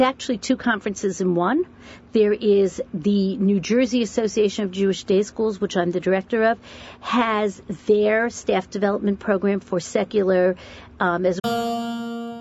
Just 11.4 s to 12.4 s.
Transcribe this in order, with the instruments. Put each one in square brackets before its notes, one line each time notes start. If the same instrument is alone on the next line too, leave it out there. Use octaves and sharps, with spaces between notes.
[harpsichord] A#3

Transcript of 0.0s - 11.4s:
actually two conferences in one. There is the New Jersey Association of Jewish Day Schools, which I'm the director of, has their staff development program for secular um, as